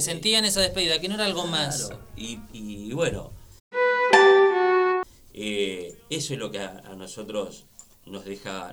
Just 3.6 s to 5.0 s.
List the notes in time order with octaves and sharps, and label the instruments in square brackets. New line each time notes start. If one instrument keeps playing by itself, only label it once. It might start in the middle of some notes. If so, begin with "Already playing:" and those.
[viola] B4
[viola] G4 [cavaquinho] A5
[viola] F#4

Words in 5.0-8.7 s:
eh, eso es lo que a, a nosotros nos deja,